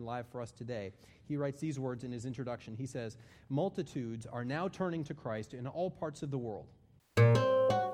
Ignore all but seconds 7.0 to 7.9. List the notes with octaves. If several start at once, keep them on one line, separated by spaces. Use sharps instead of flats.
A#2
C4
F#4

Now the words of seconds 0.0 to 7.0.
live for us today. He writes these words in his introduction. He says, Multitudes are now turning to Christ in all parts of the world.